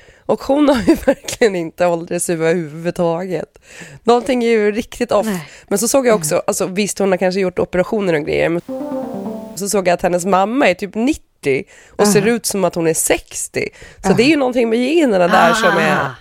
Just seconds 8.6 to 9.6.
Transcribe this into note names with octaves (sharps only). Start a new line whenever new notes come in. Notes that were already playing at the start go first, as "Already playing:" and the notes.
C4
D4
C4
A#3
G3
A3